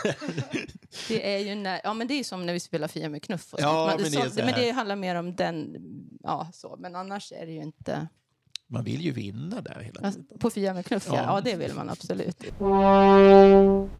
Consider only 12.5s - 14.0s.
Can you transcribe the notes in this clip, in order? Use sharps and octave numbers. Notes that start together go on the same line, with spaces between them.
G3